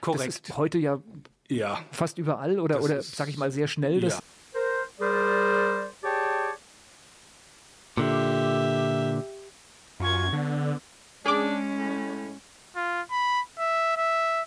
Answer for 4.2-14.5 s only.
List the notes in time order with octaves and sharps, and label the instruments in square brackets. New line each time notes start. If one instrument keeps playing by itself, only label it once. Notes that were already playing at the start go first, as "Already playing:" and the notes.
[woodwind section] A#4 C5
G3 G#4 A#4 C5 D5
G4 G#4 C#5 D5 G5 A5
[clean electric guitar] A#2 D3 [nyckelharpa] G4 E5
[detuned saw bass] F#2 [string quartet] F4 C#6 G#6
[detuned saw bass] D3 [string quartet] B3
[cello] G#3 C#4 [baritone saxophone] D4 [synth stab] G#4 D6
[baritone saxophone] A2
[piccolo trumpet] F4
B5
E5
E5